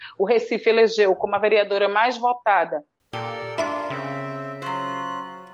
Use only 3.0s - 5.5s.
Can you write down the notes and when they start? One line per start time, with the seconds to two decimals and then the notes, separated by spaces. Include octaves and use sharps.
3.13 A#2 G4 A4 A#4 D5
3.58 D4 E4 F4 A#4 C6 D6
3.90 C#3 C4 E5
4.62 F#3 C#4 F4 C5 F#6